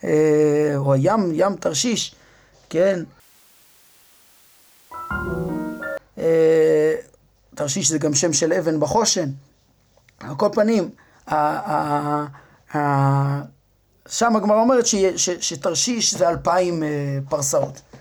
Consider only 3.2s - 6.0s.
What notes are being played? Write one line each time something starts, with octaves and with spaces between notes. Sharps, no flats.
B5 E6
D#1 C6 F6
E3 F#3
A#3 D#4
C#5 D#5 F6 A6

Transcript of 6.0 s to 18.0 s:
אה, תרשיש זה גם שם של אבן בחושן, על כל פנים, שם הגמרא אומרת שתרשיש זה אלפיים אה, פרסאות.